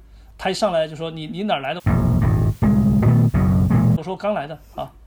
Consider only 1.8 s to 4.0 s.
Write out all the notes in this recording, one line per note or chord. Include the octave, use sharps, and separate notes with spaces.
E1 A#1 F#2
D#1 G#1 G2
D1 C2 G#3
A#2 D#3 A3 B3
F#1 B1 F#2 B2
E1 A#2 E3 G#3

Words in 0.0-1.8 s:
她一上来就说：你你哪儿来的？